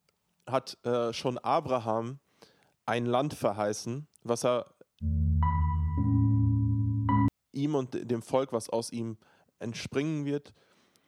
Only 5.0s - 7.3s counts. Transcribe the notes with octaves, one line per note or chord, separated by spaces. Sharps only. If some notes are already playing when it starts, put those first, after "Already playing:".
Already playing: E2 D#3 A3
B5
A2 G#3 C#4
A2 G#3 C#4 B5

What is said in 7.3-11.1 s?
ihm und dem Volk, was aus ihm entspringen wird,